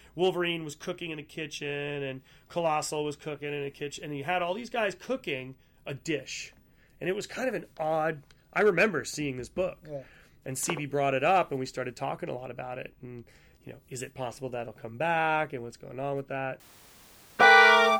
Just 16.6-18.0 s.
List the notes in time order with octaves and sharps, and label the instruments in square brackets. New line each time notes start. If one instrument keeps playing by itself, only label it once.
[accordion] A3 D6 [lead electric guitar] A#4 [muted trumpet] B4 [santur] G5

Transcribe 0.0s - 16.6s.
Wolverine was cooking in the kitchen and Colossus was cooking in a kitchen. And he had all these guys cooking a dish. And it was kind of an odd, I remember seeing this book Yeah. and CB brought it up, and we started talking a lot about it. And you know, is it possible that'll come back, and what's going on with that?